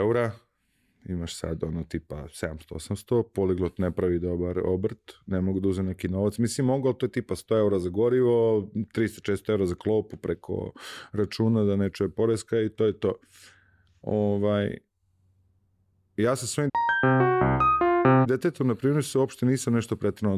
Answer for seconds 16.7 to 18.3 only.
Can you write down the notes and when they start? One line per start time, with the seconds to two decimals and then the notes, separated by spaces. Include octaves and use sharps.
16.75 A#5
16.89 G6
17.03 C3
17.20 F#4
17.41 C2
17.60 D#6
17.81 F4
18.05 C3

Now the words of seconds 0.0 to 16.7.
eura, imaš sad ono tipa 700-800, poliglot ne pravi dobar obrt, ne mogu da uzem neki novac, mislim mogu, ali to je tipa 100 eura za gorivo, 300-400 eura za klopu preko računa da ne čuje poreska i to je to. Ovaj, ja sa svojim